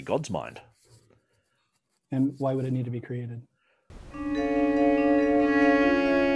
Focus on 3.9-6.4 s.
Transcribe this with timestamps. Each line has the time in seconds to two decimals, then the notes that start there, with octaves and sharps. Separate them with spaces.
4.14 C#4 D4
4.35 A4 C#5 F5
4.56 D4
4.76 A4 C#5 F5
4.98 D4
5.18 A4 C#5 F5
5.39 C#4 D4
5.61 A4 C#5 F5
5.81 F4
6.02 C#5 E5